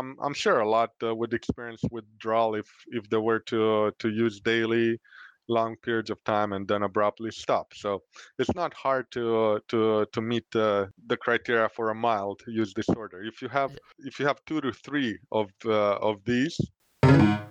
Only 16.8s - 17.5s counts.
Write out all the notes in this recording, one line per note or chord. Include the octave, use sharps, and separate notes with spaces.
C3
C#3
E3
G#2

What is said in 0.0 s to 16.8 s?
I'm I'm sure a lot uh, would experience withdrawal if if they were to uh, to use daily long periods of time and then abruptly stop. So it's not hard to uh, to to meet the the criteria for a mild use disorder. If you have if you have two to three of uh, of these,